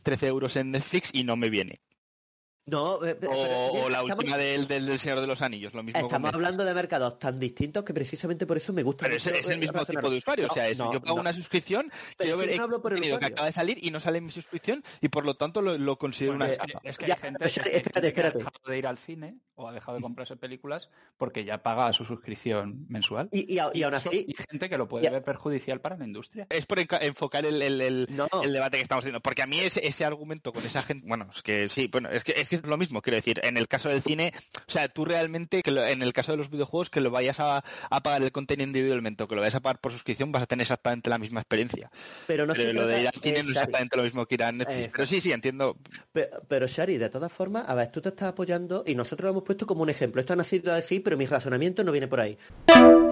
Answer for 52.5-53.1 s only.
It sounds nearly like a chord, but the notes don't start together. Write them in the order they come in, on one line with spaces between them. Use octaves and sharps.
E4 D5 B3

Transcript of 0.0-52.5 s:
13 euros en Netflix y no me viene? No, eh, pero, O, la estamos- última del, del, del Señor de los Anillos, lo mismo. Estamos hablando de mercados tan distintos que precisamente por eso me gusta. Pero es, mucho, es el eh, mismo razonar. tipo de usuario, o sea, es- no, yo pago no. una suscripción, Pero quiero ver hablo por el que acaba de salir y no sale en mi suscripción y por lo tanto lo, lo considero una estafa. es que Ya, hay gente, pero es que hay espérate, gente que ha dejado de ir al cine o ha dejado de comprarse películas porque ya paga su suscripción mensual. Y, y, a- y aún así, y gente que lo puede Ya. ver perjudicial para la industria. Es por enfocar el, el, el- No. el debate que estamos haciendo. Porque a mí ese, ese argumento con esa gente, bueno, es que sí, bueno, es que es, lo mismo, quiero decir, en el caso del cine, o sea, tú realmente, que lo- en el caso de los videojuegos, que lo vayas a, a pagar el contenido individualmente o que lo vayas a pagar por suscripción, vas a tener exactamente la misma experiencia. pero no Pero lo de ir al cine no es Shari, exactamente lo mismo que ir a Netflix. Exacto. Pero sí, sí, entiendo. Pe- Pero, Shari, de todas formas, a ver, tú te estás apoyando y nosotros lo hemos puesto como un ejemplo. Esto ha nacido así, pero mi razonamiento no viene por ahí.